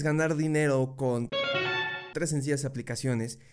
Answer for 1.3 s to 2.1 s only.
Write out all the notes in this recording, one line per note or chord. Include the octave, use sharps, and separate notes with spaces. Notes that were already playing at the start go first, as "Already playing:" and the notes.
C#5
F5
F#4
A5